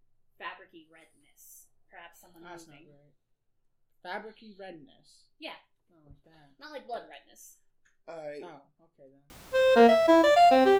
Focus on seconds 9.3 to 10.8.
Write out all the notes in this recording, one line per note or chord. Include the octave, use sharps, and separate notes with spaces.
C5
A#3
E5
E4
D5
F5
C4
G4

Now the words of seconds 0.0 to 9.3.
fabricy redness. Perhaps someone That's not moving. right. Fabricy redness. Yeah. Not like that. Not like blood redness, I Oh, okay then.